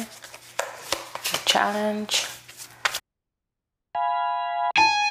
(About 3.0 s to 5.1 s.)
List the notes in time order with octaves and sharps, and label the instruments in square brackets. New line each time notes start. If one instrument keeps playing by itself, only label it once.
[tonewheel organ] F5 G#5 B5
[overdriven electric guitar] G#5 [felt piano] A5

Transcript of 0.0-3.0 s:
A challenge